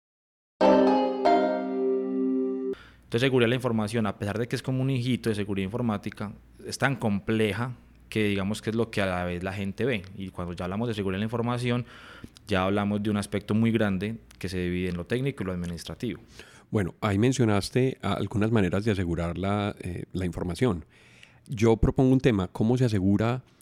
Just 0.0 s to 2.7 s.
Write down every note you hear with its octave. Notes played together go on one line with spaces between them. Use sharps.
G3 C4 D#4 G4 A4 D5
G#4
D#4 F5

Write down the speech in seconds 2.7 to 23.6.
Entonces, seguridad de la información, a pesar de que es como un hijito de seguridad informática, es tan compleja que digamos que es lo que a la vez la gente ve. Y cuando ya hablamos de seguridad de la información, ya hablamos de un aspecto muy grande que se divide en lo técnico y lo administrativo. Bueno, ahí mencionaste algunas maneras de asegurar la, eh, la información. Yo propongo un tema, ¿cómo se asegura